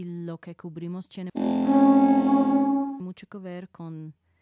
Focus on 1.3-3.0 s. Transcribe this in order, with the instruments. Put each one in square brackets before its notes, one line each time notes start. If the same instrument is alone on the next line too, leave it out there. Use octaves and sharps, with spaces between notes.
[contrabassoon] F1
[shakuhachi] C#4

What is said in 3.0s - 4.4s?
mucho que ver con